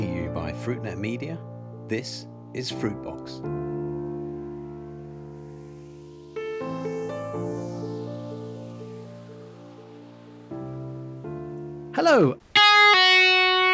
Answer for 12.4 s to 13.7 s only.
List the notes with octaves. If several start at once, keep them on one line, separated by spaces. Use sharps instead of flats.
G#4
F#4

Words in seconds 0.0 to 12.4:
you by FruitNet Media, this is Fruitbox. Hello,